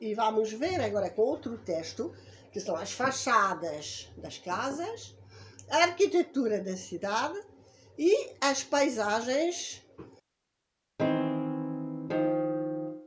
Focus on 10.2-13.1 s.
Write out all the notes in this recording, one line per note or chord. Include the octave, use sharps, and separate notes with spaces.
D#3 E3 C4
D#3 F3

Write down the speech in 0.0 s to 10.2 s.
E vamos ver agora com outro texto, que são as fachadas das casas, a arquitetura da cidade e as paisagens